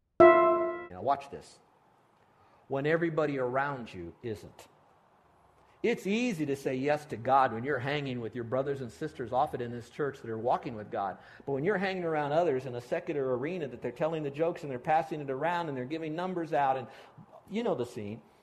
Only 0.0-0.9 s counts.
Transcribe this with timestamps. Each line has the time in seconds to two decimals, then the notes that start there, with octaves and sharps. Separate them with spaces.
0.20 F4 E5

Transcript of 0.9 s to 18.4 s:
Now, watch this. When everybody around you isn't. It's easy to say yes to God when you're hanging with your brothers and sisters often in this church that are walking with God. But when you're hanging around others in a secular arena that they're telling the jokes and they're passing it around and they're giving numbers out and you know the scene,